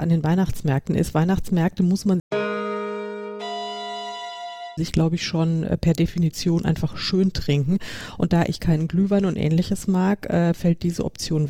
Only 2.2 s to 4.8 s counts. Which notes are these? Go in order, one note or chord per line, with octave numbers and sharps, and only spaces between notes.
G#3 A#4
F5 B5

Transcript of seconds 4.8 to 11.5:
sich, glaube ich, schon äh, per Definition einfach schön trinken. Und da ich keinen Glühwein und ähnliches mag, äh, fällt diese Option